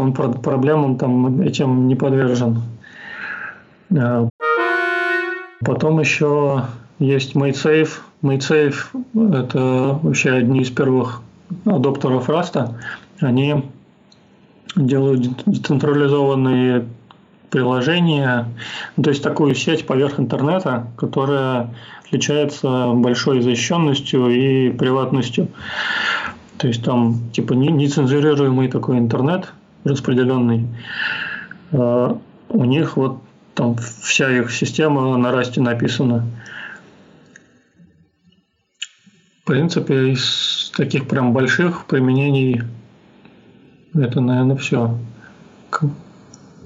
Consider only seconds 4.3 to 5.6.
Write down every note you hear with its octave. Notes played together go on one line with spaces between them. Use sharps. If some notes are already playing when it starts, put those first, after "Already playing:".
A#4 D#5
F4 F#4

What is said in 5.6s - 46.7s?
потом еще есть MateSafe. MateSafe– это вообще одни из первых адоптеров Раста. Они делают децентрализованные приложение, то есть такую сеть поверх интернета, которая отличается большой защищенностью и приватностью. То есть там типа нецензурируемый такой интернет распределенный. А у них вот там вся их система на расте написана. В принципе, из таких прям больших применений это, наверное, все.